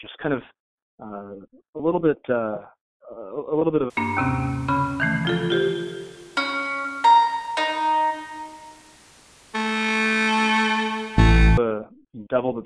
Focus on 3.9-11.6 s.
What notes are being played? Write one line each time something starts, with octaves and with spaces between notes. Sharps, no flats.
G2 A#3 D4
D#2 C3 C4 C#4
C#3 C#4 B5
D#3 E3 A3
F3 F4 A4
F4 G4 C5
C#4
A#5
D#4
A3
A1 A3